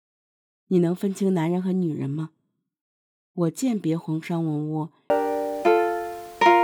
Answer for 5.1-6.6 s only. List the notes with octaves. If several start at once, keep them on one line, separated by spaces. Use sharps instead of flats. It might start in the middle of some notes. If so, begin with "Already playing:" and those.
Already playing: D4 G4 A#4 D5
F4 A4
F4 A#4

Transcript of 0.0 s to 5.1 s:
：“你能分清男人和女人吗？”我鉴别红山文物，